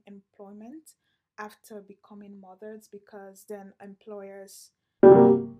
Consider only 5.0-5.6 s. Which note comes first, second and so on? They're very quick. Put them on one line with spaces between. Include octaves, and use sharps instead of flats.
G3 C3 F#3 A#3